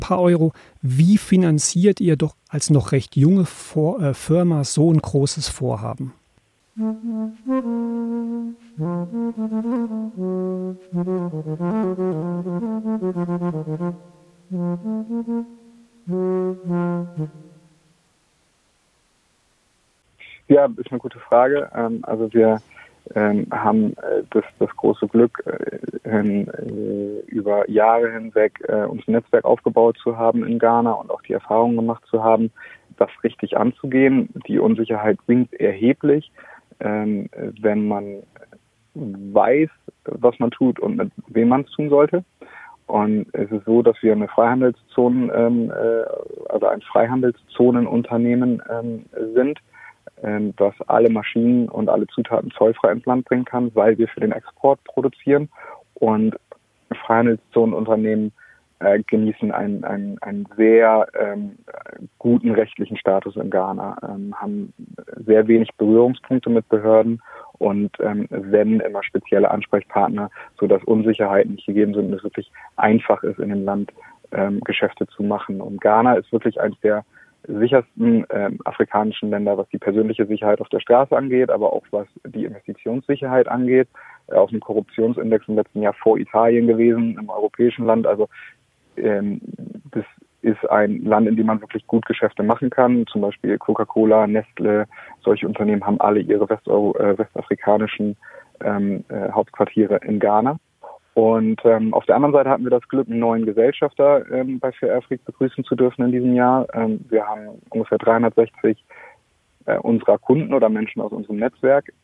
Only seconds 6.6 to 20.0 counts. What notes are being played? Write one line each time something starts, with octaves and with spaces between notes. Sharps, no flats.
A3
A#3
A3
C4
A#3
D#3
F3
A#3
A3
A3
A#3
C4
A#3
A3
F#3
F3
F#3
F3
D#3
D#3
F3
A3
F#3
F#3
D#3
F3
F#3
F3
A#3
A3
A3
F#3
F3
F3
F3
D#3
D#3
F3
F#3
F3
A3
A#3
A#3
F3
F#3
F3
D#3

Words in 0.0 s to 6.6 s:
paar Euro. Wie finanziert ihr doch als noch recht junge Vor äh, Firma so ein großes Vorhaben?